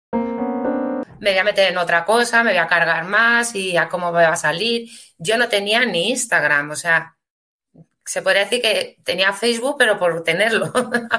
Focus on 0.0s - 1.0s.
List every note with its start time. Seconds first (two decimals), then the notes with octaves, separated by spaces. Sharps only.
0.13 A#3 C4
0.38 B3 C#4
0.64 C4 D4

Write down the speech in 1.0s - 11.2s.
me voy a meter en otra cosa, me voy a cargar más y a cómo me va a salir. Yo no tenía ni Instagram, o sea, se podría decir que tenía Facebook, pero por tenerlo.